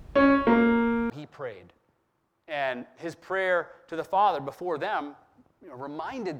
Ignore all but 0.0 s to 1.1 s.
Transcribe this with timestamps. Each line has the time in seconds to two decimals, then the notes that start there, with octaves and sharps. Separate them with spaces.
0.15 C#4
0.47 A#3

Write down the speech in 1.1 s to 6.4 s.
he prayed. And his prayer to the Father before them you know, reminded